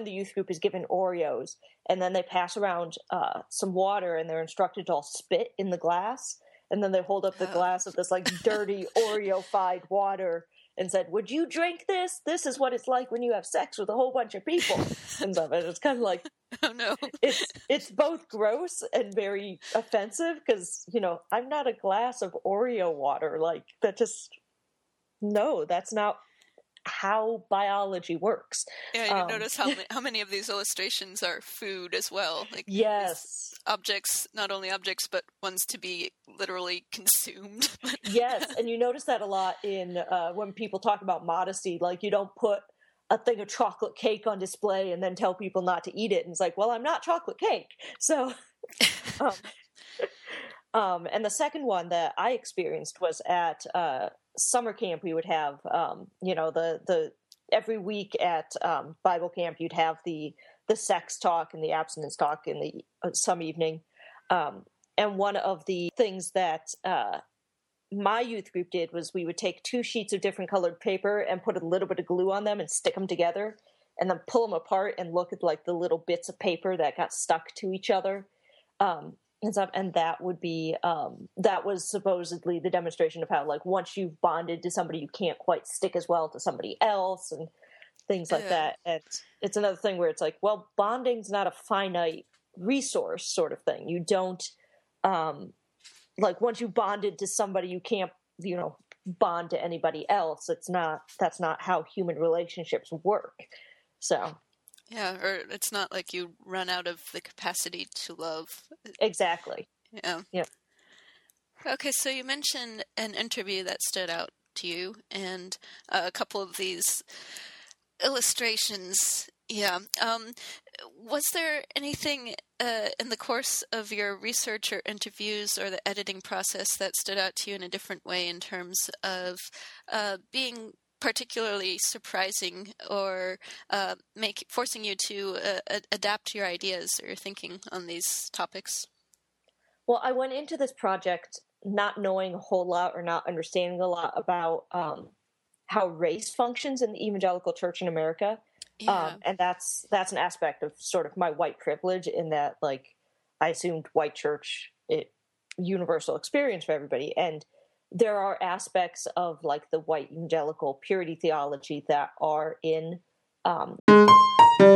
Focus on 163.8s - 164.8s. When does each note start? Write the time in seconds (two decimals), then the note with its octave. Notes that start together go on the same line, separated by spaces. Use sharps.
163.88 G#3
164.08 C6
164.39 A#5
164.60 G3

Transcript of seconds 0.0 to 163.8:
the youth group is given Oreos, and then they pass around uh, some water, and they're instructed to all spit in the glass. And then they hold up the glass of this like dirty Oreo-fied water, and said, "Would you drink this? This is what it's like when you have sex with a whole bunch of people." and stuff. And it's kind of like, oh no, it's it's both gross and very offensive because you know I'm not a glass of Oreo water like that. Just no, that's not how biology works. Yeah, you um, notice how many, how many of these illustrations are food as well. Like yes, objects, not only objects, but ones to be literally consumed. yes, and you notice that a lot in uh, when people talk about modesty. Like you don't put a thing of chocolate cake on display and then tell people not to eat it. And it's like, well, I'm not chocolate cake, so. um, um, and the second one that I experienced was at uh, summer camp. We would have, um, you know, the the every week at um, Bible camp, you'd have the the sex talk and the abstinence talk in the uh, some evening. Um, and one of the things that uh, my youth group did was we would take two sheets of different colored paper and put a little bit of glue on them and stick them together and then pull them apart and look at like the little bits of paper that got stuck to each other um, and stuff and that would be um, that was supposedly the demonstration of how like once you've bonded to somebody you can't quite stick as well to somebody else and things like that. And it's another thing where it's like well bonding's not a finite resource sort of thing. You don't um like once you bonded to somebody you can't you know bond to anybody else. It's not that's not how human relationships work. So yeah, or it's not like you run out of the capacity to love. Exactly. Yeah. Yep. Okay, so you mentioned an interview that stood out to you, and uh, a couple of these illustrations. Yeah. Um, was there anything uh, in the course of your research or interviews or the editing process that stood out to you in a different way in terms of uh, being particularly surprising or uh, make forcing you to uh, adapt your ideas or your thinking on these topics? Well, I went into this project not knowing a whole lot or not understanding a lot about um, how race functions in the evangelical church in America. Yeah. Um, and that's that's an aspect of sort of my white privilege in that like I assumed white church it universal experience for everybody and there are aspects of like the white evangelical purity theology that are in um,